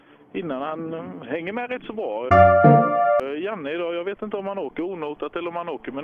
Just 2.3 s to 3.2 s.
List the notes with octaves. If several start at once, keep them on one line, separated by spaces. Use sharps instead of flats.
F#2 D5 F5
D3 F3 A#3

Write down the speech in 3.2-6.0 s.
Eh, Janne idag, jag vet inte om han åker onotat eller om han åker med